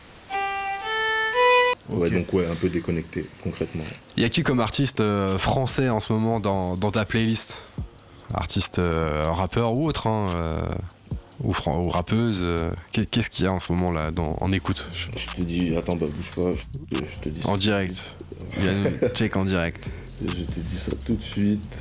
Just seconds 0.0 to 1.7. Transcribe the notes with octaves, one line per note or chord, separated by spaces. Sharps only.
G4
A4
B4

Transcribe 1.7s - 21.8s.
Ouais, donc ouais, un peu déconnecté, concrètement. Il y a qui comme artiste euh, français en ce moment dans, dans ta playlist? Artiste euh, rappeur ou autre hein, euh, ou, fran- ou rappeuse euh, qu'est- Qu'est-ce qu'il y a en ce moment là dans, en écoute? Je- Je te dis, attends, bah bouge pas, je, je te dis En direct. Check en direct. Je te dis ça tout de suite.